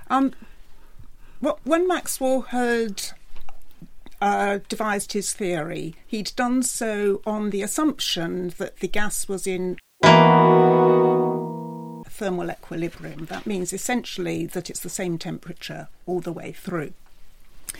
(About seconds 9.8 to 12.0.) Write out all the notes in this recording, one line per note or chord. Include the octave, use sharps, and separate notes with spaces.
D#3 E3 A#3 B3 F#4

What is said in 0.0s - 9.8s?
Um, well, when Maxwell had uh, devised his theory, he'd done so on the assumption that the gas was in